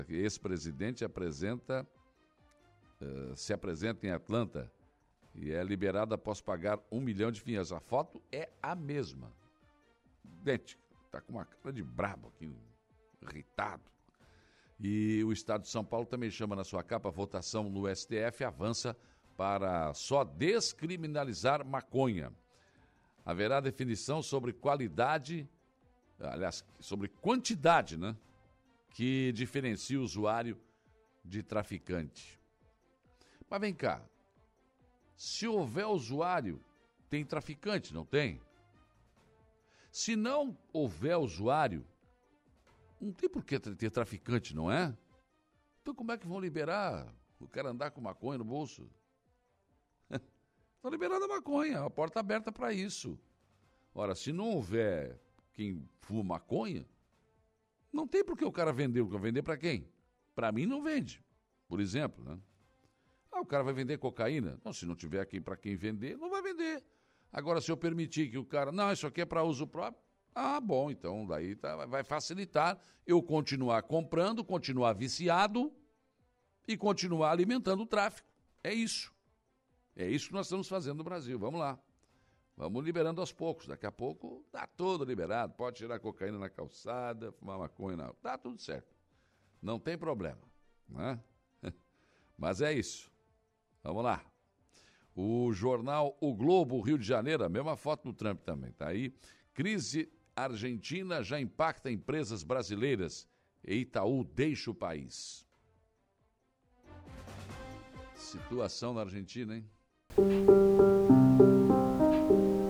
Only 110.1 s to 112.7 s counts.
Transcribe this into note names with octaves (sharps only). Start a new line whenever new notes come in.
G3
G3
G3
C3
G3
C4
D#4
G3